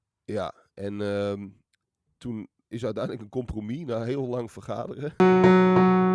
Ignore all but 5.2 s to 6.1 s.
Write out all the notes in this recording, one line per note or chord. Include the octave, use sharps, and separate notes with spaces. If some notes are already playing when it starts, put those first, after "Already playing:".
Already playing: F#3 F#4
F#3
F#3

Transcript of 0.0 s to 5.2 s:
Ja, en ehm, toen is uiteindelijk een compromis na heel lang vergaderen.